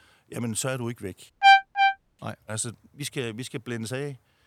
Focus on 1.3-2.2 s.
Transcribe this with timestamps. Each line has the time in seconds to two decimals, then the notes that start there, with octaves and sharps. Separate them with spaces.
1.44 G5
1.77 G5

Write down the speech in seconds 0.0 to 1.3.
jamen, så er du ikke væk.